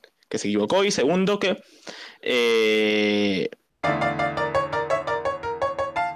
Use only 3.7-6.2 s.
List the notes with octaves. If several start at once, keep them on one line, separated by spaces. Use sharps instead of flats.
E2 D3 A3 E4 D5 F5
D5 F5
D5 F5
A#4 D5
C#5
A#4 D5
C#5 E5
A#4 D5
C#5
A#4
C#5
C#5
F5 A5